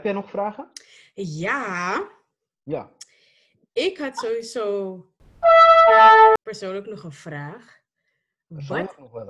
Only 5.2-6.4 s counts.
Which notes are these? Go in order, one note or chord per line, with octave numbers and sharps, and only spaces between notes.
E5
A4